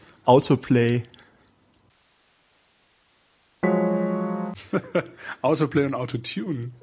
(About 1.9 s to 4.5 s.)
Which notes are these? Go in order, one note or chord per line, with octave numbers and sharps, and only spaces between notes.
F3 F#3 G#3 F#4 C#5 B6